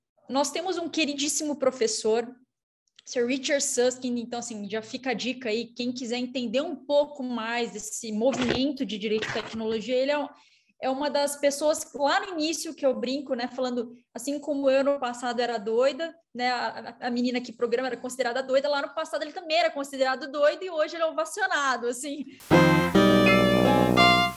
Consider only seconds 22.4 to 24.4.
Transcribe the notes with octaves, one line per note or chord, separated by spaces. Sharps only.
F2 D#3 F3 C4 C5
B1 G3 D#4 D5
E6 C7 D#7
C4 G#5
F5 C6 D6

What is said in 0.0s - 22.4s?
nós temos um queridíssimo professor, Sir Richard Susskind, então, assim, já fica a dica aí, quem quiser entender um pouco mais desse movimento de direito e tecnologia, ele é é uma das pessoas lá no início que eu brinco, né, falando assim como eu no passado era doida, né, a, a menina que programa era considerada doida, lá no passado ele também era considerado doido e hoje ele é ovacionado, assim.